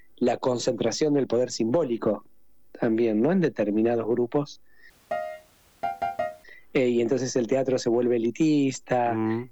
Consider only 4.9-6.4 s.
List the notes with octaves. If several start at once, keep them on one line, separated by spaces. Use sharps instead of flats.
D#5 F5
F5 G5
F5 G5
D#5 F5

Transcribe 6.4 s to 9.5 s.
Eh, y entonces el teatro se vuelve elitista, mm.